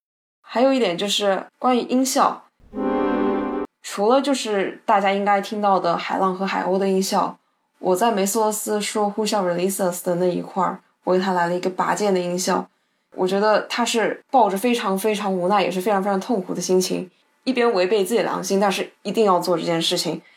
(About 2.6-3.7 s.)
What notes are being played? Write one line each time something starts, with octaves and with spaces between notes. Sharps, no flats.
G#3 B3 C4 D4 F#4 G4